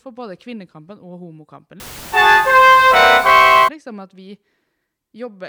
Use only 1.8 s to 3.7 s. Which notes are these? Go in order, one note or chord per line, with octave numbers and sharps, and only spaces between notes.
F#4 G#4 A5
C5
G3 A#3 C4 B4 E5 F#5
G4 C5 E5 F#5 C6 C#6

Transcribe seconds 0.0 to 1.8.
for både kvinnekampen og homokampen